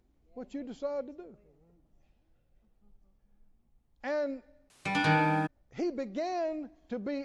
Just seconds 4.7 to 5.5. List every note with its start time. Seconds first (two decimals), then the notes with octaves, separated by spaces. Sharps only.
4.85 G3
4.95 D4
5.04 D#3